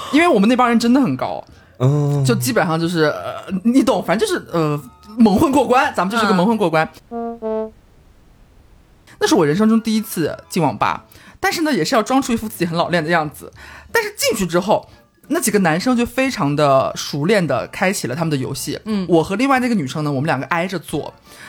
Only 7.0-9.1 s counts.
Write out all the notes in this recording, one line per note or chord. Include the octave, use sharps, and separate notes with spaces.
A#3
A3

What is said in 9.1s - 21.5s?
那是我人生中第一次进网吧，但是呢，也是要装出一副自己很老练的样子，但是进去之后。那几个男生就非常的熟练的开启了他们的游戏，嗯，我和另外那个女生呢，我们两个挨着坐，